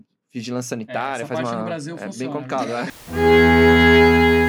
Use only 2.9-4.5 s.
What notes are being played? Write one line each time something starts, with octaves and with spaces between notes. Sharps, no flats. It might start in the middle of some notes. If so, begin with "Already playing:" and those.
E2 G#4